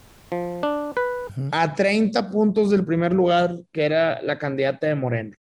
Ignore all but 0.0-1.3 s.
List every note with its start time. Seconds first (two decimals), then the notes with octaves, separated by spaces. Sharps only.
0.32 F3
0.63 D4
0.97 B4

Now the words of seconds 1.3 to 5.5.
a 30 puntos del primer lugar, que era la candidata de Morena.